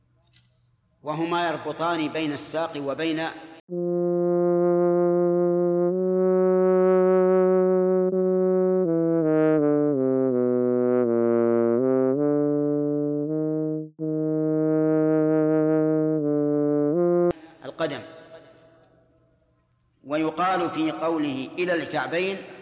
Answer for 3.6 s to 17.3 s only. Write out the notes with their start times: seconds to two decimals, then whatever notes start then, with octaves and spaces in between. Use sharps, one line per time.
3.71 F3
5.91 F#3
8.12 F#3
8.85 E3
9.22 D#3
9.59 D3
9.96 C3
10.32 B2
11.06 A#2
11.80 C3
12.17 D3
13.27 D#3
14.00 D#3
16.21 D3
16.95 F3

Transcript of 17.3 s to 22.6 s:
القدم. ويقال في قوله إلى الكعبين